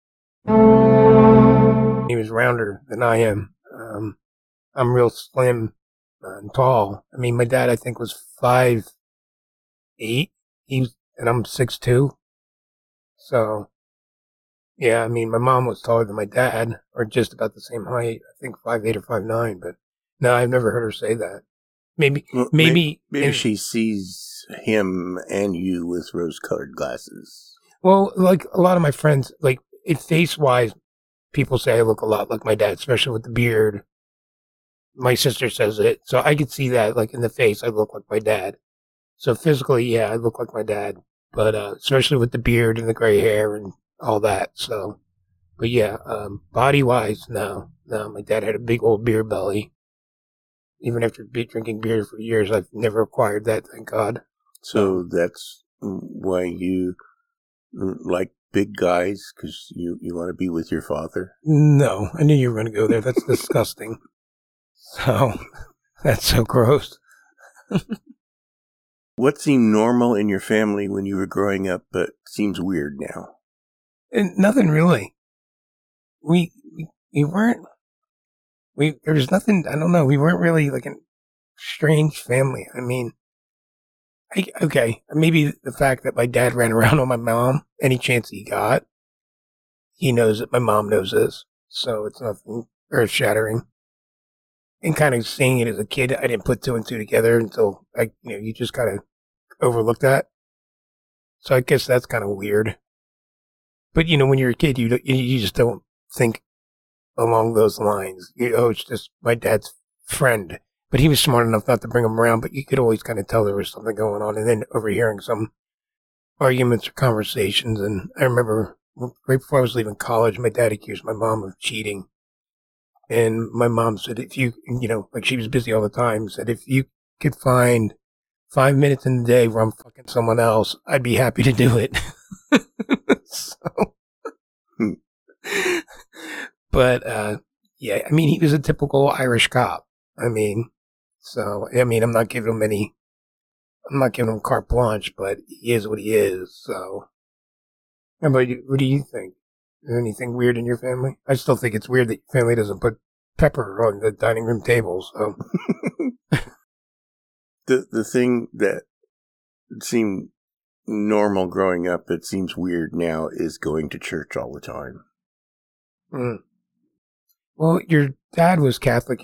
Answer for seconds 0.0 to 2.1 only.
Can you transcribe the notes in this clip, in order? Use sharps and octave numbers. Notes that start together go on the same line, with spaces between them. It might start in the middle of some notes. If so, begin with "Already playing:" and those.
C2 C3 A3